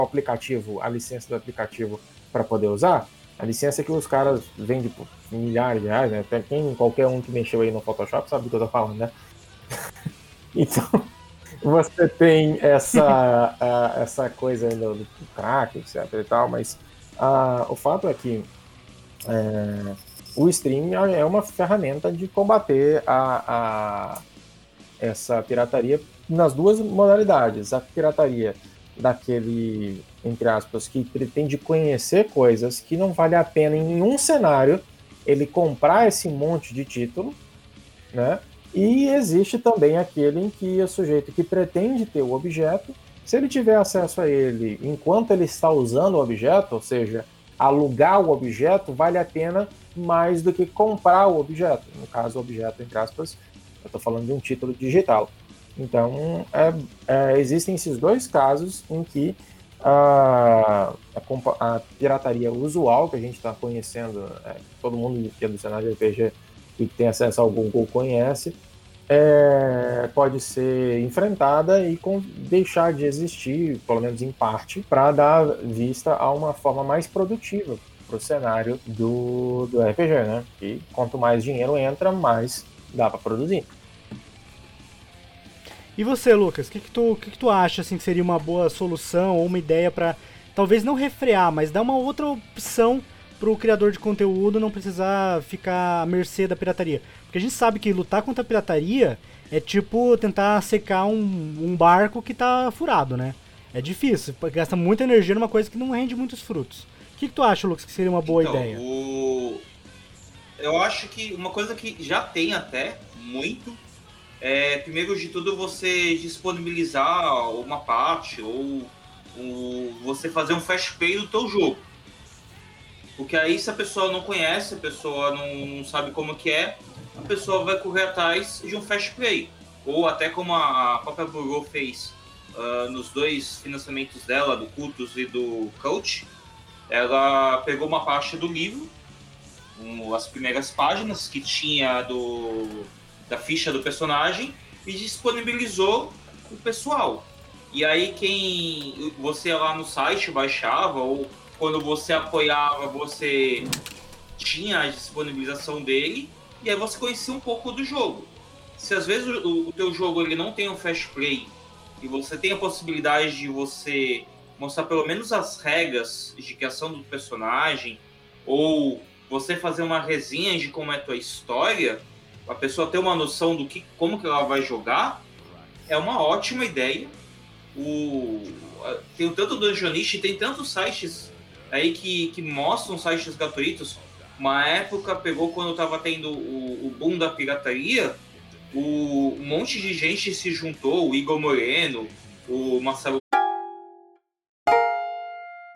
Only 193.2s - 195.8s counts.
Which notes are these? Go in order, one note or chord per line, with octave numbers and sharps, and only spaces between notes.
F4 G4 G#5
G#4 A#4 F5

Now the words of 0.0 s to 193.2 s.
aplicativo, a licença do aplicativo para poder usar. A licença que os caras vendem por milhares de reais, né? Até Quem, qualquer um que mexeu aí no Photoshop sabe do que eu tô falando, né? então, você tem essa, a- essa coisa aí do, do crack, etc e tal, mas ah, o fato é que é, o stream é uma ferramenta de combater a, a- essa pirataria nas duas modalidades. A pirataria daquele, entre aspas, que pretende conhecer coisas que não vale a pena em nenhum cenário ele comprar esse monte de título, né? E existe também aquele em que o sujeito que pretende ter o objeto, se ele tiver acesso a ele enquanto ele está usando o objeto, ou seja, alugar o objeto, vale a pena mais do que comprar o objeto. No caso, o objeto, entre aspas, eu estou falando de um título digital. Então, é, é, existem esses dois casos em que a, a, a pirataria usual que a gente está conhecendo, é, todo mundo que é do cenário de RPG e tem acesso ao Google conhece, é, pode ser enfrentada e com, deixar de existir, pelo menos em parte, para dar vista a uma forma mais produtiva para o cenário do, do RPG, né? E quanto mais dinheiro entra, mais dá para produzir. E você, Lucas, o que, que, tu, que, que tu acha assim, que seria uma boa solução ou uma ideia para talvez não refrear, mas dar uma outra opção para o criador de conteúdo não precisar ficar à mercê da pirataria? Porque a gente sabe que lutar contra a pirataria é tipo tentar secar um, um barco que está furado, né? É difícil, gasta muita energia numa coisa que não rende muitos frutos. O que, que tu acha, Lucas, que seria uma boa então, ideia? O... Eu acho que uma coisa que já tem até muito é, primeiro de tudo, você disponibilizar uma parte ou, você fazer um fast play do teu jogo. Porque aí, se a pessoa não conhece, a pessoa não, não sabe como que é, a pessoa vai correr atrás de um fast play. Ou até como a própria Burrow fez uh, nos dois financiamentos dela, do Cultus e do Coach, ela pegou uma parte do livro, um, as primeiras páginas que tinha do da ficha do personagem e disponibilizou o pessoal. E aí quem você lá no site baixava ou quando você apoiava, você tinha a disponibilização dele e aí você conhecia um pouco do jogo. Se às vezes o, o teu jogo ele não tem um fast play e você tem a possibilidade de você mostrar pelo menos as regras de criação do personagem ou você fazer uma resenha de como é a tua história, a pessoa ter uma noção do que, como que ela vai jogar, é uma ótima ideia. O, tem tanto Dungeonist, tem tantos sites aí que, que mostram sites gratuitos. Uma época pegou quando estava tendo o, o, boom da pirataria, o, um monte de gente se juntou, o Igor Moreno, o Marcelo